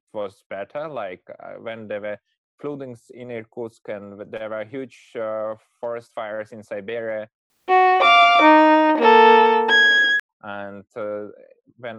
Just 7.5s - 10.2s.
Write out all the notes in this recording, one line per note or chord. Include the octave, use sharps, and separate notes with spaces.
F#4
F5 D6
D#4
A#3 A4
G#6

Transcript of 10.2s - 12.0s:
and uh, when